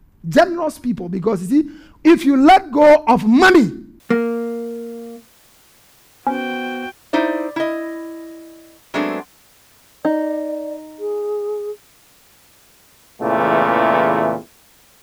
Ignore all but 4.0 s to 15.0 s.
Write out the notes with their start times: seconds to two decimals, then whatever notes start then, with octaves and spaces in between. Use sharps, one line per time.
4.10 A#3
6.27 B3 C#4 F#4 C5 G5
7.13 D#4 E4 C5 D5
7.56 E4 D#5
8.94 F#3 G#3 A3 B3 C4 D4
10.05 D#4 D5
10.99 G#4
13.21 E2 A#2 C#3 E3 A3